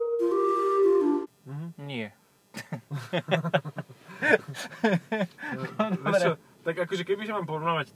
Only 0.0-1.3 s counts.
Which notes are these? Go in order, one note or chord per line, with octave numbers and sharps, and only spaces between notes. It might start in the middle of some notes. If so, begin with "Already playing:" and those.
Already playing: A#4
F4
G4
F4
D4